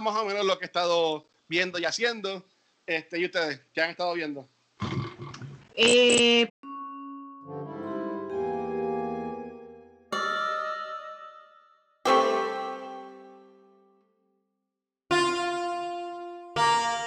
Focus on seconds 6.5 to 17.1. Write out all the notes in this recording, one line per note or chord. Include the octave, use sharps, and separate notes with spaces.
C#4
G2 D3 F3
G#2 G3 E4
G4 C6
E2 A#3 G4 G5 G#5
D5 D#5 E6 F6
G3 A3 C4 G4
F4
A#3